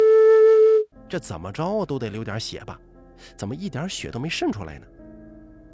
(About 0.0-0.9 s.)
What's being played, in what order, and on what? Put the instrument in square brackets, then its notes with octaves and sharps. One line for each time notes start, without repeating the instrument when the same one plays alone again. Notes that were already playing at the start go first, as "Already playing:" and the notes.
Already playing: [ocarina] A4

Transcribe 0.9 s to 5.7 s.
这怎么着都得流点血吧？怎么一点血都没渗出来呢？